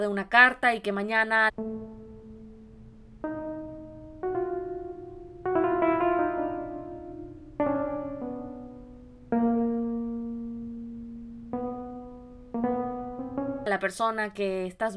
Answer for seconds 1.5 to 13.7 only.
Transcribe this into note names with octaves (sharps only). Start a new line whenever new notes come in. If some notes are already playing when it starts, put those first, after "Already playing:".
A3
D#4
F#4
F4
F#4
E4
F4
E4
F4
D#4
D4
D4
C#4
B3
A#3
B3
A#3
B3
C4
C#4